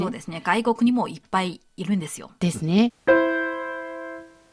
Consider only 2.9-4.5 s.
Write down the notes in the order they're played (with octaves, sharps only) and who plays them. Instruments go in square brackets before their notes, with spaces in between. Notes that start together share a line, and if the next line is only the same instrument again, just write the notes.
[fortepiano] E4 C5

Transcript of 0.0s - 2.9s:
そうですね。外国にもいっぱいいるんですよ。ですね。